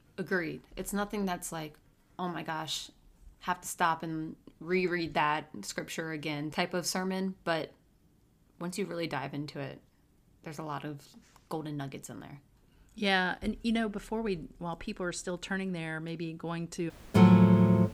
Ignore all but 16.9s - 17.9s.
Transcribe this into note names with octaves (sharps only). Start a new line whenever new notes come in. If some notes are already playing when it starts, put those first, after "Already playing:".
D#2 A2 F3 F#3 A3